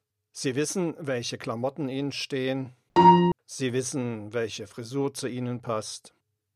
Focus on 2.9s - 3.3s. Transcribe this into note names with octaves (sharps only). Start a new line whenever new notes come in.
F3 A#5